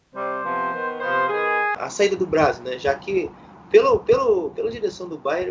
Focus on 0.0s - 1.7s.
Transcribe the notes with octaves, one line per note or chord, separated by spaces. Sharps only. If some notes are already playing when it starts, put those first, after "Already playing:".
C3 G3 C4 C5
C3 F3 B3
D#3 B3
C3 F3 B3 C5
D#3 B3 G#4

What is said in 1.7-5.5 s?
a, saída do Brasil, né? já que pelo, pelo, pela direção do Bayern